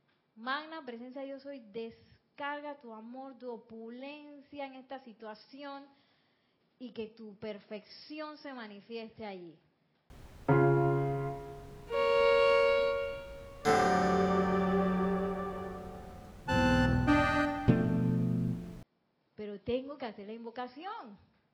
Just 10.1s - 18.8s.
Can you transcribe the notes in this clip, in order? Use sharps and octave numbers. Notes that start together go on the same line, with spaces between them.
C#3 F4
A#4 C#5
F2 A2 D3 F#3 G4 D5
B1 E2 G#2 C4 A5 F#6
D4 D#5 G5
B2 F3 A3 D4